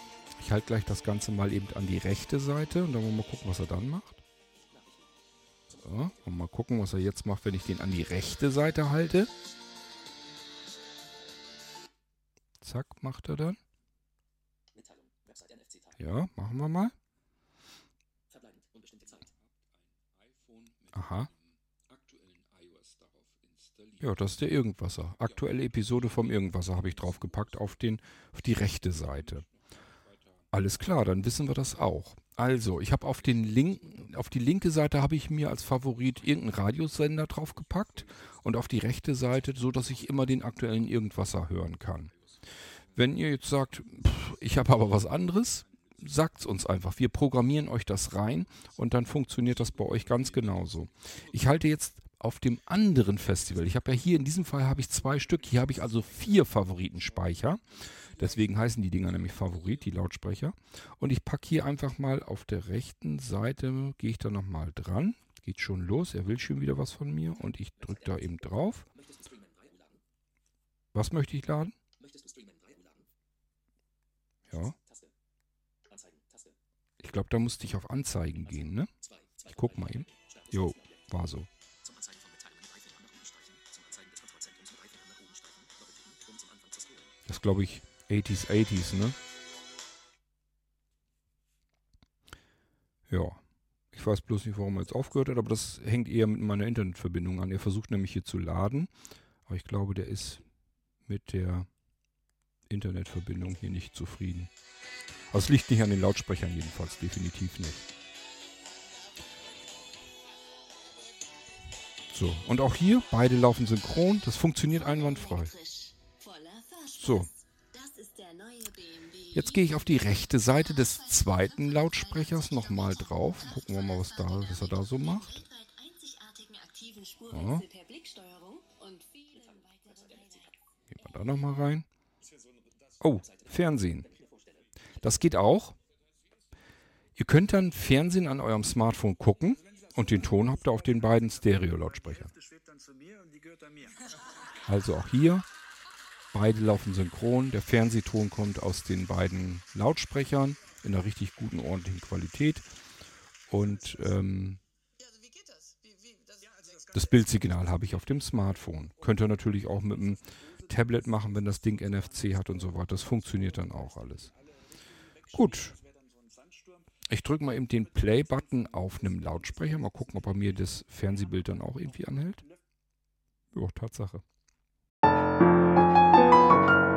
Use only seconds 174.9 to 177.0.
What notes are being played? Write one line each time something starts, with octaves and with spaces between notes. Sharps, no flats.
F1 A5
F2 F3
F2 G#5
G#5
F3 B3 A5
B5
F#1 C#6
F6